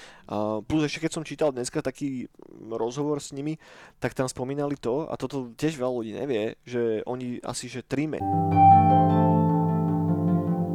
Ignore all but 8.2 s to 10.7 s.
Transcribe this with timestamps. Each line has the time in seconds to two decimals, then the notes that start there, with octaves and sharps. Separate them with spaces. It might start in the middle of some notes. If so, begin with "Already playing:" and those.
Already playing: G2 G3
8.32 E3
8.51 G2 G5
8.70 A3 G5
8.90 G2 C5
9.09 A3 A5
9.29 A3
9.49 G2
9.68 A3
9.88 G2
10.08 F3
10.28 F3
10.47 G2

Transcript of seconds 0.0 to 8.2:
Uh, plus ešte keď som čítal dneska taký rozhovor s nimi, tak tam spomínali to, a toto tiež veľa ľudí nevie, že oni asi že 3